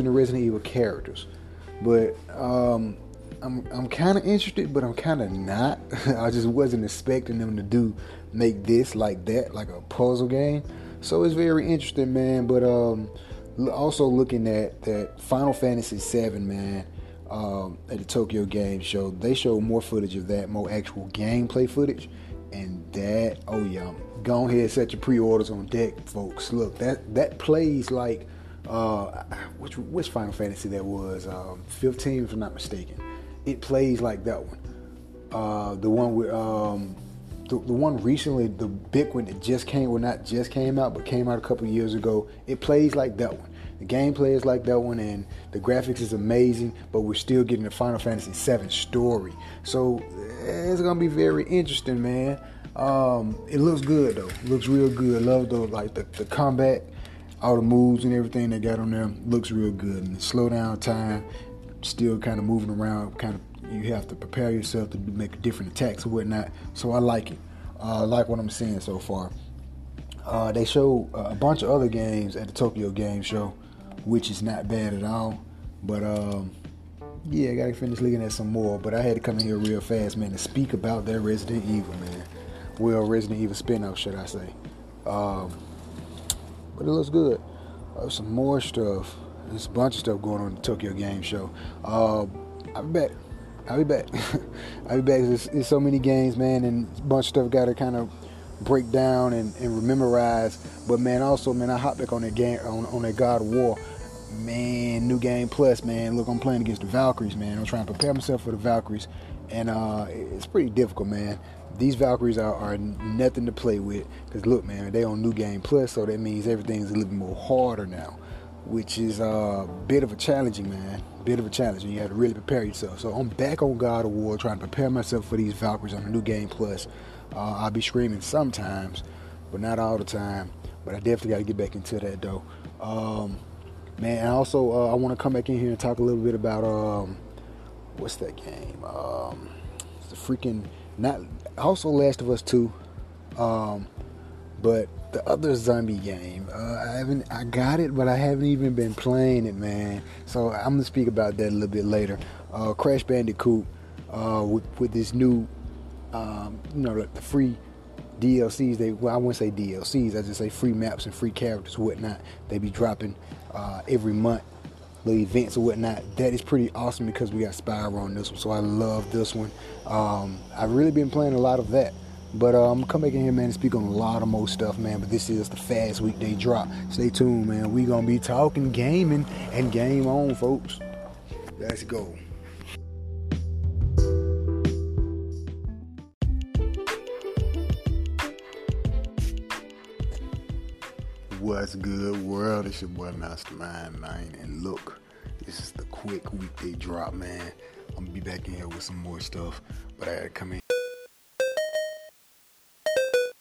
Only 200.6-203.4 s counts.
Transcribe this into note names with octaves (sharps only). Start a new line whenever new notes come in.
B4
C5
D#5
D#5
D#5
C5
B4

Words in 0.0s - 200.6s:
the Resident Evil characters, but um, I'm I'm kind of interested, but I'm kind of not. I just wasn't expecting them to do make this like that, like a puzzle game. So it's very interesting, man. But um, also looking at that Final Fantasy VII, man um, at the Tokyo Game Show. They showed more footage of that, more actual gameplay footage, and that oh yeah, go ahead set your pre-orders on deck, folks. Look, that that plays like uh, which which Final Fantasy that was, um, 15 if I'm not mistaken. It plays like that one. Uh, the one with um, the, the one recently, the big one that just came, well not just came out, but came out a couple years ago. It plays like that one. The gameplay is like that one, and the graphics is amazing. But we're still getting the Final Fantasy VII story, so it's gonna be very interesting, man. Um, it looks good though. Looks real good. Love the like the, the combat, all the moves and everything they got on there. Looks real good. And the slow down time, still kind of moving around. Kind of you have to prepare yourself to make different attacks and whatnot. So I like it. Uh, I like what I'm seeing so far. Uh, they show a bunch of other games at the Tokyo Game Show which is not bad at all. But um, yeah, I gotta finish looking at some more. But I had to come in here real fast, man, to speak about that Resident Evil, man. Well, Resident Evil spinoff, should I say? Um, but it looks good. Uh, some more stuff. There's a bunch of stuff going on in the Tokyo Game Show. Uh, I'll be back. I'll be back. I'll be back. There's, there's, so many games, man, and a bunch of stuff got to kind of break down and, and memorize. But man, also, man, I hop back on that game on, on that God of War man, new game plus, man. Look, I'm playing against the Valkyries, man. I'm trying to prepare myself for the Valkyries, and uh, it's pretty difficult, man. These Valkyries are, are nothing to play with. Cause look, man, they on new game plus, so that means everything's a little bit more harder now, which is uh, a bit of a challenging, man. Bit of a challenge, and you have to really prepare yourself. So I'm back on God of War, trying to prepare myself for these Valkyries on the new game plus. Uh, I'll be screaming sometimes, but not all the time. But I definitely got to get back into that though. Um, man. And also, uh, I want to come back in here and talk a little bit about um, what's that game? Um, it's the freaking not also Last of Us Two, um, but the other zombie game. Uh, I haven't, I got it, but I haven't even been playing it, man. So I'm gonna speak about that a little bit later. Uh, Crash Bandicoot uh, with with this new, um, you know, the free DLCs. They well, I wouldn't say DLCs. I just say free maps and free characters, whatnot. They be dropping uh, every month, the events or whatnot. That is pretty awesome because we got Spyro on this one, so I love this one. Um, I've really been playing a lot of that. But uh, I'm gonna come back in here, man, and speak on a lot of more stuff, man. But this is the fast weekday drop. Stay tuned, man. We gonna be talking gaming and game on, folks. Let's go. What's good, world? It's your boy Mastermind man. And look, this is the quick weekday drop, man. I'm gonna be back in here with some more stuff, but I had to come in